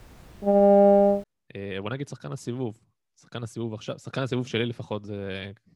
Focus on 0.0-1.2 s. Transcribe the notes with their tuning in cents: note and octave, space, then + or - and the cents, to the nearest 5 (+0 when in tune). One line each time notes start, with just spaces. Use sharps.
G3 +40